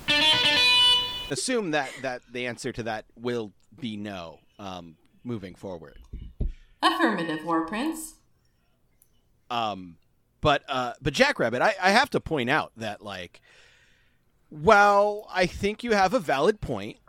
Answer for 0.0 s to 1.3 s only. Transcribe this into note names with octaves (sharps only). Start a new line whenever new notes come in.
D4
D#4
B4
D4
B4